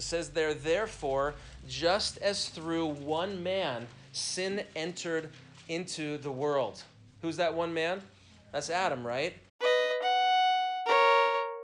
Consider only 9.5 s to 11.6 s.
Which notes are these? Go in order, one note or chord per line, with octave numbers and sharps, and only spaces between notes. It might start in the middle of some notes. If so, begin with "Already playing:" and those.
B4 D#5
F#5
A#4 C#5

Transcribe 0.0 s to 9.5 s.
It says there therefore just as through one man sin entered into the world. Who's that one man? That's Adam, right?